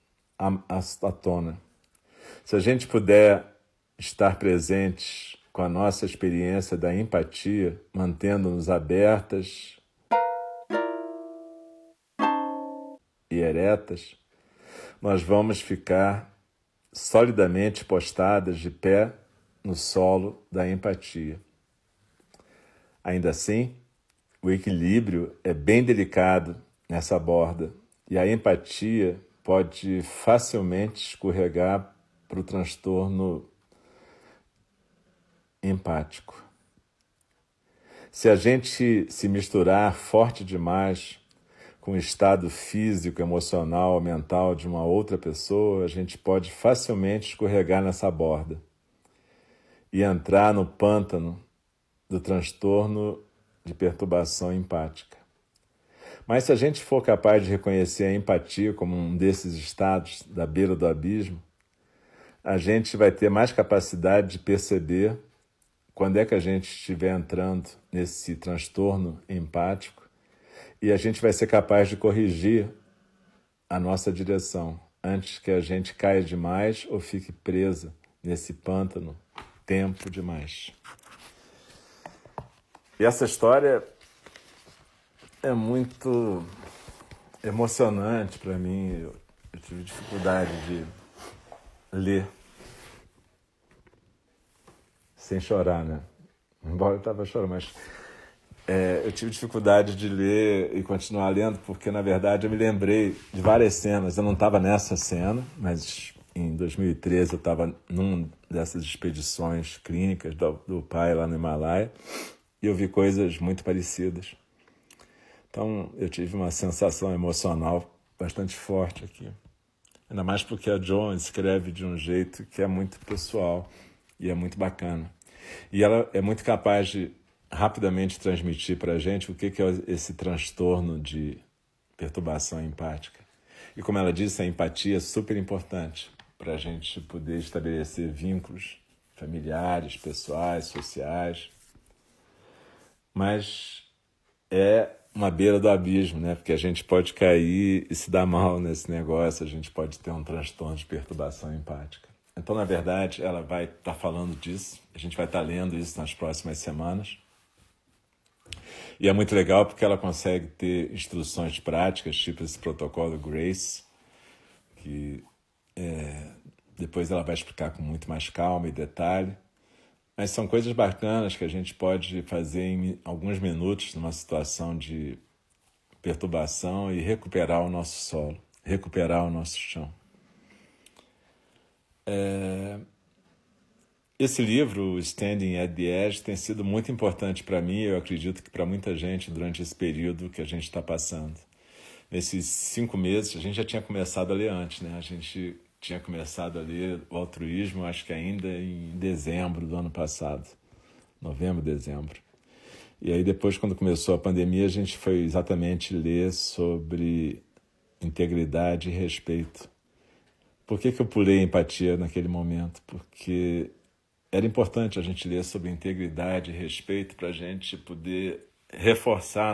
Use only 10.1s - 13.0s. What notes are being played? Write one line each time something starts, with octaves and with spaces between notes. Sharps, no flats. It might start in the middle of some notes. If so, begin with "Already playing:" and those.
A#4 B4 F5 A#5
E4 F4 A#4 D5
C#4 D#4 C5 A5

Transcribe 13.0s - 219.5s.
e eretas, nós vamos ficar solidamente postadas de pé no solo da empatia. Ainda assim, o equilíbrio é bem delicado nessa borda e a empatia pode facilmente escorregar para o transtorno empático. Se a gente se misturar forte demais com o estado físico, emocional, mental de uma outra pessoa, a gente pode facilmente escorregar nessa borda e entrar no pântano do transtorno de perturbação empática. Mas se a gente for capaz de reconhecer a empatia como um desses estados da beira do abismo, a gente vai ter mais capacidade de perceber quando é que a gente estiver entrando nesse transtorno empático e a gente vai ser capaz de corrigir a nossa direção antes que a gente caia demais ou fique presa nesse pântano tempo demais. E essa história é muito emocionante para mim. Eu, eu tive dificuldade de ler sem chorar, né? Embora eu estava chorando, mas é, eu tive dificuldade de ler e continuar lendo, porque na verdade eu me lembrei de várias cenas. Eu não estava nessa cena, mas em 2013 eu estava numa dessas expedições clínicas do, do pai lá no Himalaia e eu vi coisas muito parecidas. Então eu tive uma sensação emocional bastante forte aqui. Ainda mais porque a Joan escreve de um jeito que é muito pessoal e é muito bacana. E ela é muito capaz de rapidamente transmitir para a gente o que, que é esse transtorno de perturbação empática. E como ela disse, a empatia é super importante para a gente poder estabelecer vínculos familiares, pessoais, sociais. Mas é uma beira do abismo, né? Porque a gente pode cair e se dar mal nesse negócio, a gente pode ter um transtorno de perturbação empática. Então, na verdade, ela vai estar tá falando disso, a gente vai estar tá lendo isso nas próximas semanas. E é muito legal porque ela consegue ter instruções práticas, tipo esse protocolo Grace, que é, depois ela vai explicar com muito mais calma e detalhe. Mas são coisas bacanas que a gente pode fazer em alguns minutos numa situação de perturbação e recuperar o nosso solo, recuperar o nosso chão. É... Esse livro, Standing at the Edge, tem sido muito importante para mim, eu acredito que para muita gente durante esse período que a gente está passando. Nesses cinco meses, a gente já tinha começado a ler antes, né? A gente tinha começado a ler o altruísmo, acho que ainda em dezembro do ano passado, novembro, dezembro. E aí depois, quando começou a pandemia, a gente foi exatamente ler sobre integridade e respeito. Por que, que eu pulei empatia naquele momento? Porque era importante a gente ler sobre integridade e respeito para a gente poder reforçar a